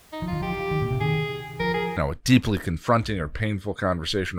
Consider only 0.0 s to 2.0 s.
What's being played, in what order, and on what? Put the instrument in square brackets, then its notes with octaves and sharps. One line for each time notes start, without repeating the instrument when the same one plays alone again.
[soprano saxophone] D#4
[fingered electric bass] F3
[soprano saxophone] F4
[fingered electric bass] D#3
[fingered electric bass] F3 [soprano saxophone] G4
[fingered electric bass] D#3
A#2
C3
[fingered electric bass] D#3 [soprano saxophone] G#4
[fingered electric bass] F3 [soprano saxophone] A#4
[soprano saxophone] G#4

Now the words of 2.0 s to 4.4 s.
know a deeply confronting or painful conversation